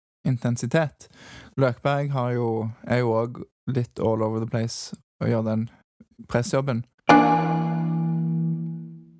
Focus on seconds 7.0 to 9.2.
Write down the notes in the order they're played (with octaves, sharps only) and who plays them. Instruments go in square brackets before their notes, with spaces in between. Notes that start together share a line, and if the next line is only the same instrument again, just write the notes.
[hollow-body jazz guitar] E3 A#3 D5 [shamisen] D4 G#5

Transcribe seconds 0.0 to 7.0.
intensitet. Løkberg har jo, er jo òg litt all over the place og gjør den pressjobben,